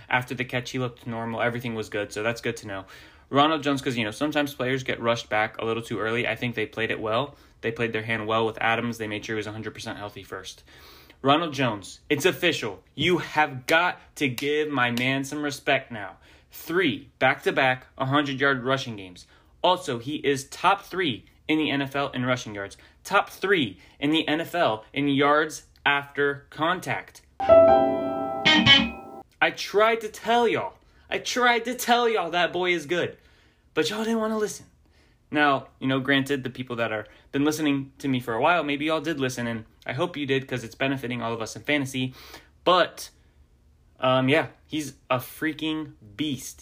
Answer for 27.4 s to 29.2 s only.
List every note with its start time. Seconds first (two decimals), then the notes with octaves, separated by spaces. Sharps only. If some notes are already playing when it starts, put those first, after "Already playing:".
Already playing: G5
27.49 E5
27.68 G5
28.46 D#4
28.67 C#4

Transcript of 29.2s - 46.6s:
I tried to tell y'all. I tried to tell y'all that boy is good, but y'all didn't want to listen. Now, you know, granted, the people that are been listening to me for a while, maybe y'all did listen, and I hope you did because it's benefiting all of us in fantasy. But, um, yeah, he's a freaking beast.